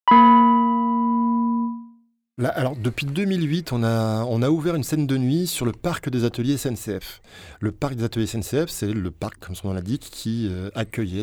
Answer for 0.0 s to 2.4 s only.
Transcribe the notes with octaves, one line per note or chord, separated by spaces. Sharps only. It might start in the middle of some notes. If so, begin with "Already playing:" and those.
A#3 B5